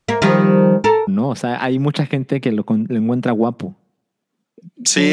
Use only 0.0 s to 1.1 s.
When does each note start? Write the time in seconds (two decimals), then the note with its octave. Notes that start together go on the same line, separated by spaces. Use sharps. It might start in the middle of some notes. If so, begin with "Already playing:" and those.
0.08 A#3
0.22 D#3 F3 G3
0.84 A4 A#4